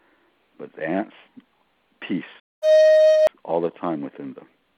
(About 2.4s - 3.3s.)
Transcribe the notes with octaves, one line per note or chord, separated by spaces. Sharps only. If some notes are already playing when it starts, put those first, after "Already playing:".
D#5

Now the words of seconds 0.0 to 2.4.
But the ants, peace